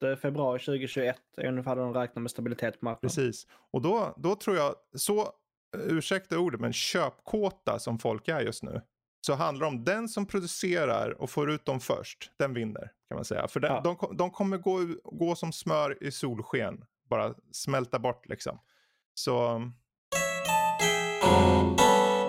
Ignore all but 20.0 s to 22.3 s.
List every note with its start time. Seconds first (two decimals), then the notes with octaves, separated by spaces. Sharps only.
20.12 C#5 E5
20.45 D#5 A5
20.80 G#4 E5 G5
21.21 F2 G#2 D3 F#3 G3
21.78 G3 B3 C#4 A4 E5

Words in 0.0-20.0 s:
eh, februari 2021 är ungefär då de räknar med stabilitet på marknaden. precis. Och då, då tror jag, så, eh, ursäkta ordet, men köpkåta som folk är just nu. Så handlar det om den som producerar och får ut dem först, den vinner kan man säga. För den, Ja. de, de kommer gå, gå som smör i solsken, bara smälta bort liksom. Så,